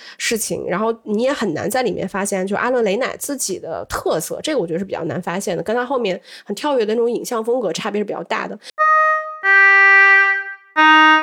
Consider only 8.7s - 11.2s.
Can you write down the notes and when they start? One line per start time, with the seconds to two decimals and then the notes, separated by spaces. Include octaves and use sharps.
8.79 D#5
9.44 G4
10.77 D#4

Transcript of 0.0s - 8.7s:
事情。然后你也很难在里面发现就阿伦雷乃自己的特色，这个我觉得是比较难发现的，跟他后面很跳跃的那种影像风格差别是比较大的。